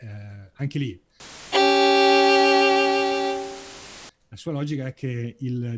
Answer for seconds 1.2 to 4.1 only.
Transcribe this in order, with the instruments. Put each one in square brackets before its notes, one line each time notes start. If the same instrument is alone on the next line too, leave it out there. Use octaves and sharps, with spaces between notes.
[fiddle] C#4 G4